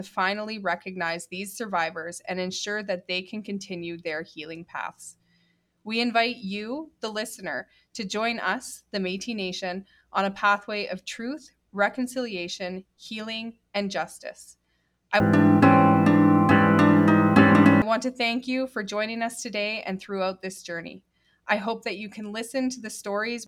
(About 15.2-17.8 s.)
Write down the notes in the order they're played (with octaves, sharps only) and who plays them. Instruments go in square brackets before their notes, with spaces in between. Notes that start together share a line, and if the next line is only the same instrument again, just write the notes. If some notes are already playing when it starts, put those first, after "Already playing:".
Already playing: [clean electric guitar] G#2 E3 G3 C4
[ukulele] D4
[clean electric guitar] G#2 E3 G3 C4 [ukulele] C#4
[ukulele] D4
[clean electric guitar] G#2 E3 G3 C4 [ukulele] C#4
[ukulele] D4
D#4
[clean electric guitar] G#2 E3 G3 C4 [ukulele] C#4
[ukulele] D4
C#4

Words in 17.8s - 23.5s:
want to thank you for joining us today and throughout this journey. I hope that you can listen to the stories